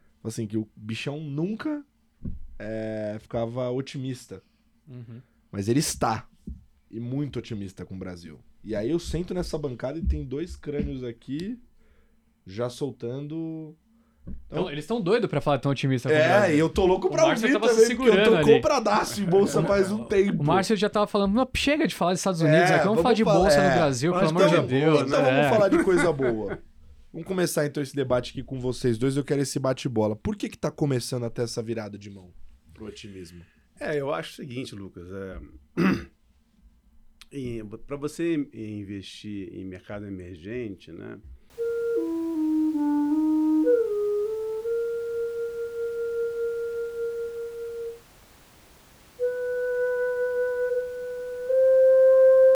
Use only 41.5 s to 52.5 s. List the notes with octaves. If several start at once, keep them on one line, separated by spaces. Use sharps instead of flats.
A#4
E4
D#4
D4
D#4
B4
A#4
A4
G#4
A4
A#4
B4
B4
C5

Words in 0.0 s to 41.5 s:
Assim, que o bichão nunca é, ficava otimista. Uhum. Mas ele está. E muito otimista com o Brasil. E aí eu sento nessa bancada e tem dois crânios aqui já soltando. Então, eles estão doidos pra falar tão otimista com o É, e eu tô louco pra O ouvir tava se também, porque eu tô ali. compradaço em bolsa faz um tempo. O Márcio já tava falando, não, chega de falar dos Estados Unidos, É, aqui, vamos, vamos falar de bolsa é. no Brasil, pelo amor então- de Deus. Então né? vamos É. falar de coisa boa. Vamos começar então esse debate aqui com vocês dois. Eu quero esse bate-bola. Por que que tá começando até essa virada de mão pro otimismo? É, eu acho o seguinte, Lucas. É... Para você investir em mercado emergente, né?